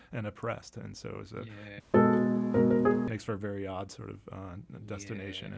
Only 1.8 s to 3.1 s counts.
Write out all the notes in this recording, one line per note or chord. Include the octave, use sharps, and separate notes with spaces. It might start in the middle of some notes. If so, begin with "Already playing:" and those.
B2 G#3 A4
B2 G#3 A#4
A#4
G#4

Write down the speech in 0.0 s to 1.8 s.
and oppressed. And so it yeah.